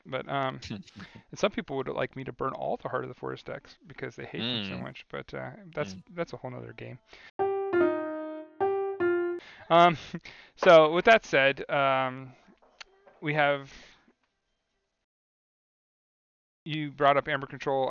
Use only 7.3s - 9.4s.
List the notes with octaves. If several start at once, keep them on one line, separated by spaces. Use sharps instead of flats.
G4
F4
D#4
G4
F4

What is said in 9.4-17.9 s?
Um, so with that said, um, we have. You brought up Amber Control.